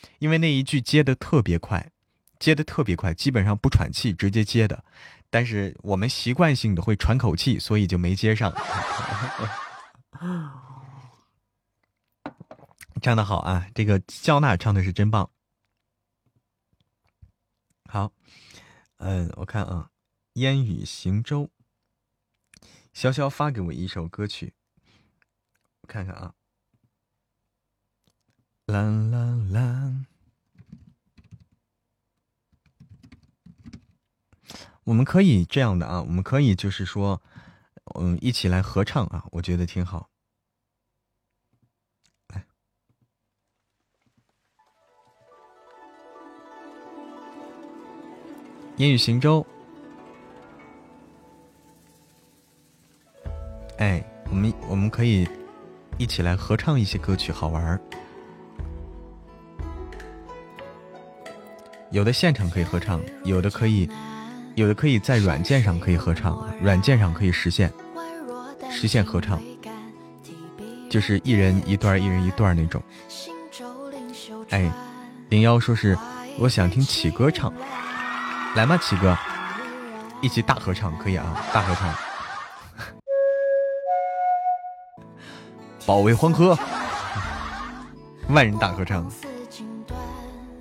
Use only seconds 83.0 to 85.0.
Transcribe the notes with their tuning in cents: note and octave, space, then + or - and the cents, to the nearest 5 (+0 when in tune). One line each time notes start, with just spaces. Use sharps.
C#5 -15
F#5 -40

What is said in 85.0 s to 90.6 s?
保卫黄河，万人大合唱。